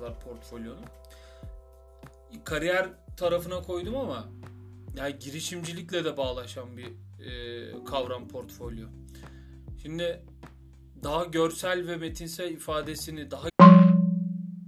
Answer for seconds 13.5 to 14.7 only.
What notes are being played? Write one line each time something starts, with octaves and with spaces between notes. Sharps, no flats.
F3 G3 C6 C#6